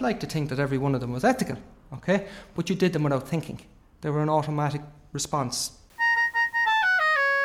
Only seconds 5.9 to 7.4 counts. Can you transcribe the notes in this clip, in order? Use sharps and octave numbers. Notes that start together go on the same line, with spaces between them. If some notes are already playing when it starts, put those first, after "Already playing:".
A#5
A#5
A#5
A#5
A5
F#5
D#5
C#5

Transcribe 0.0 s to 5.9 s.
like to think that every one of them was ethical, okay? But you did them without thinking. They were an automatic response